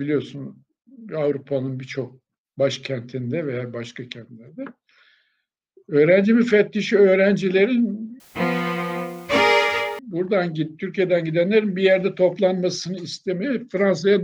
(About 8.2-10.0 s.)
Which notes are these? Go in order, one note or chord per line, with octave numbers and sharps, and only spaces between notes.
F3 B3
G#4 A#4 D5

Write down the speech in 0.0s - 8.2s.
biliyorsun Avrupa'nın birçok başkentinde veya başka kentlerde. Öğrenci müfettişi öğrencilerin